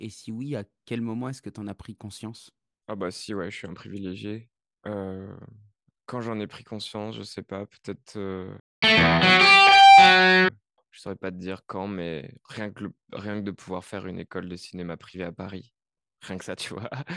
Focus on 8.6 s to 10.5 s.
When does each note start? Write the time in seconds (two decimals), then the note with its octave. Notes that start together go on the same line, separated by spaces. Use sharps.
8.84 A3
8.97 E2
9.23 F#3
9.41 G4
9.69 G5
9.98 F#3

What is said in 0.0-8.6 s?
Et si oui, à quel moment est-ce que tu en as pris conscience? Ah bah si ouais, je suis un privilégié. Quand j'en ai pris conscience, je sais pas, peut-être